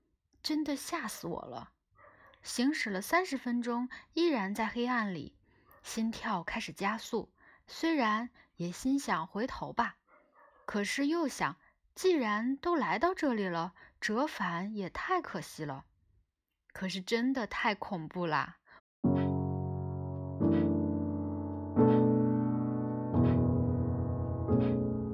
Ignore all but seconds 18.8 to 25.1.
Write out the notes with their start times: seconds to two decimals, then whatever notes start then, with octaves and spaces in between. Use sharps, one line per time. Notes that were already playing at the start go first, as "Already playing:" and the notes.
19.04 F#2 C#3 F#3 C#4
20.40 F#2 E3 A3 D4
21.76 B2 A3 D4 A4
23.13 F#1 E2 B2
24.48 B1 B2 A3 C#4 G#4